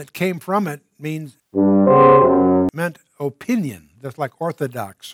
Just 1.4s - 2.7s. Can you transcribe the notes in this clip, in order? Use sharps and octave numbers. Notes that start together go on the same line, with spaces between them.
G2
C#3 B3 G4 C5
F#2